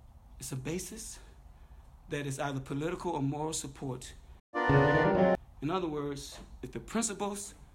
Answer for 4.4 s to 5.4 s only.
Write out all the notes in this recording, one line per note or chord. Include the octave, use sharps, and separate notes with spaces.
B3 D4 F4 A#4 D5
C#3
D3
D#3
G3
F#3 G#3 C4 F4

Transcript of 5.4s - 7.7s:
In other words, if the principles